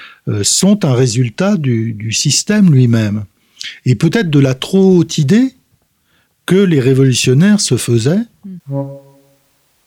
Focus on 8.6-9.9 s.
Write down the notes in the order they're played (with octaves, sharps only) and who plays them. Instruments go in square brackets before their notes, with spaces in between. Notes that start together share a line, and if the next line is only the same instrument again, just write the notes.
[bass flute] C#3